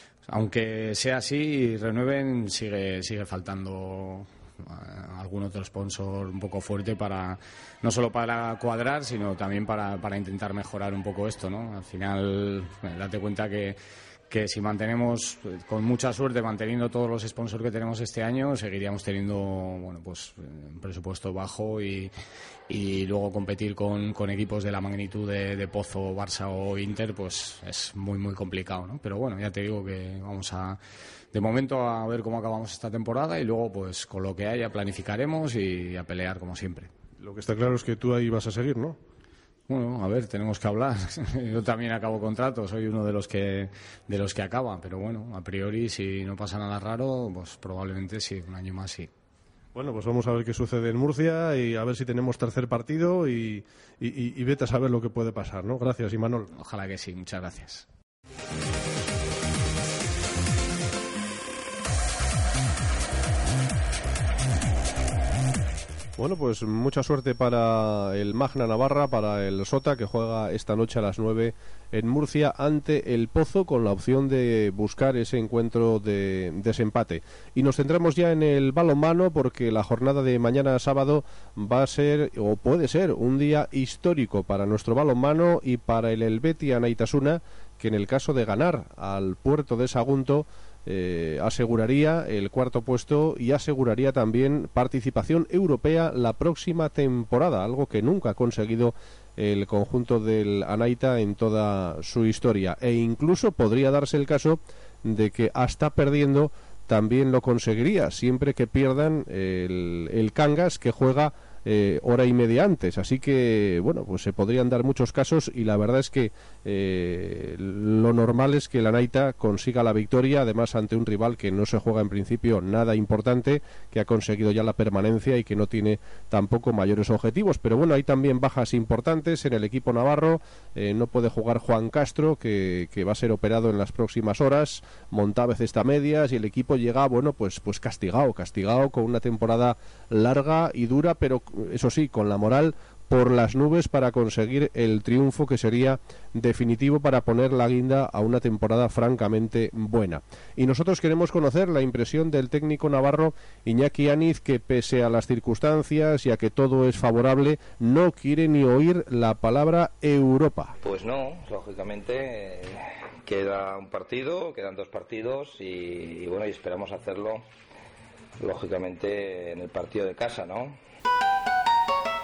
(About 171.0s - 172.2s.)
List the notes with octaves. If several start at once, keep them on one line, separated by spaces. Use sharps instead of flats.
B4
G5
F#5
A#5
C#5
E5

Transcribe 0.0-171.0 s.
aunque sea así renueven, sigue, sigue faltando algún otro sponsor un poco fuerte para no solo para cuadrar sino también para, para intentar mejorar un poco esto no al final date cuenta que que si mantenemos con mucha suerte manteniendo todos los sponsors que tenemos este año seguiríamos teniendo bueno pues un presupuesto bajo y, y luego competir con, con, equipos de la magnitud de, de, Pozo, Barça o Inter pues es muy muy complicado ¿no? pero bueno ya te digo que vamos a de momento a ver cómo acabamos esta temporada y luego pues con lo que haya planificaremos y a pelear como siempre. Lo que está claro es que tú ahí vas a seguir, ¿no? Bueno, a ver, tenemos que hablar. Yo también acabo contrato, soy uno de los que de los que acaba, pero bueno, a priori si no pasa nada raro, pues probablemente sí, un año más sí. Bueno, pues vamos a ver qué sucede en Murcia y a ver si tenemos tercer partido y, y, y vete a saber lo que puede pasar, ¿no? Gracias, Imanol. Ojalá que sí, muchas gracias. Bueno, pues mucha suerte para el Magna Navarra, para el Sota, que juega esta noche a las 9 en Murcia ante el Pozo, con la opción de buscar ese encuentro de desempate. Y nos centramos ya en el balonmano, porque la jornada de mañana sábado va a ser, o puede ser, un día histórico para nuestro balonmano y para el Helvetia Anaitasuna, que en el caso de ganar al puerto de Sagunto, eh, aseguraría el cuarto puesto y aseguraría también participación europea la próxima temporada, algo que nunca ha conseguido el conjunto del Anaita en toda su historia. E incluso podría darse el caso de que hasta perdiendo también lo conseguiría, siempre que pierdan el, el Cangas que juega eh, hora y media antes. Así que, bueno, pues se podrían dar muchos casos y la verdad es que eh, lo normal es que la Naita consiga la victoria, además ante un rival que no se juega en principio nada importante, que ha conseguido ya la permanencia y que no tiene tampoco mayores objetivos. Pero bueno, hay también bajas importantes en el equipo navarro. Eh, no puede jugar Juan Castro, que, que, va a ser operado en las próximas horas. Montávez está medias y el equipo llega, bueno, pues, pues castigado, castigado con una temporada larga y dura, pero eso sí, con la moral por las nubes para conseguir el triunfo que sería definitivo para poner la guinda a una temporada francamente buena. Y nosotros queremos conocer la impresión del técnico navarro Iñaki Aniz que pese a las circunstancias y a que todo es favorable no quiere ni oír la palabra Europa. Pues no, lógicamente queda un partido, quedan dos partidos y, bueno, y esperamos hacerlo lógicamente en el partido de casa, ¿no?